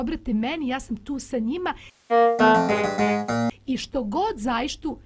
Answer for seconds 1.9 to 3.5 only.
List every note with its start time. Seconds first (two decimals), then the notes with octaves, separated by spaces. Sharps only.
2.11 A#3
2.39 E2 A3
2.55 F2
2.69 G2 G#3
2.84 G2
2.98 G#2 G#3
3.29 A#2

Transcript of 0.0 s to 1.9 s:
obrate meni, ja sam tu sa njima